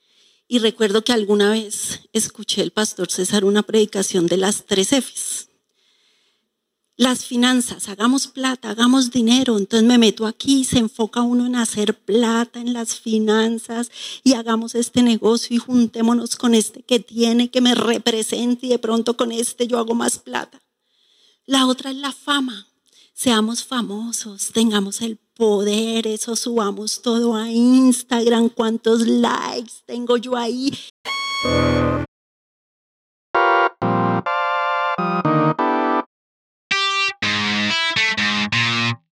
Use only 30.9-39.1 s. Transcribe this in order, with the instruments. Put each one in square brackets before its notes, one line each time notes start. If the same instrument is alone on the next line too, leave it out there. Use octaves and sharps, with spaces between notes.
[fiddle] C#6
[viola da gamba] E2 B2 D4 [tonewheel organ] B3 C5 D#5
[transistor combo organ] F4 G4 A#4 B4 C#5 F5
A#2 F3 G3 C4
C5 D5 F5 A5
F3 G3 D#6
D3 D#3 A#3 D#4
B3 D4 E4 G4 A4
[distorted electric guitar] G4
G#2
E4
A3
G#2
A#2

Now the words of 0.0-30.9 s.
Y recuerdo que alguna vez escuché el pastor César una predicación de las tres Fs. Las finanzas, hagamos plata, hagamos dinero. Entonces me meto aquí, se enfoca uno en hacer plata en las finanzas y hagamos este negocio y juntémonos con este que tiene, que me represente y de pronto con este yo hago más plata. La otra es la fama. Seamos famosos, tengamos el poder, eso subamos todo a Instagram, cuántos likes tengo yo ahí,